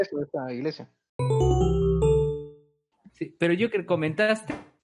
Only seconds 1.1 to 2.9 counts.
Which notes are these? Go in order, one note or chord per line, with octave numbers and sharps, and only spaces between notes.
C3 B4
A4
C2 F#4
F#4
E3 G4
C2
D3 A4